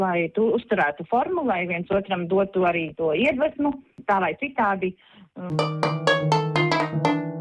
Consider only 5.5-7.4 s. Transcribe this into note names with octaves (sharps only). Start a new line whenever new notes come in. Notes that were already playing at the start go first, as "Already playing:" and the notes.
Already playing: D#3
D5
E3 D5
C#5
D#3
A4
D#3 F4
E4
D#4
E3
D4